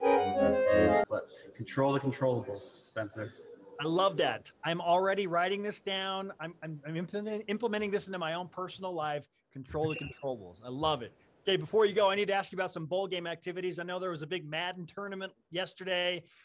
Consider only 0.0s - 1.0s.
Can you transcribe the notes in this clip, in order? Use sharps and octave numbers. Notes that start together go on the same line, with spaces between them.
C#4 G#4 A#4 B4 G5 G#5
G2 F#5
E2 G#3 C4 C#4 C#5
C5
F2 G#2 C5 C#5 D#5
A3 G#4 D#5 F5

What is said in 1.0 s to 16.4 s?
But control the controllables, Spencer. I love that. I'm already writing this down. I'm, I'm, I'm implementing, implementing this into my own personal life. Control the controllables. I love it. Okay, before you go, I need to ask you about some bowl game activities. I know there was a big Madden tournament yesterday,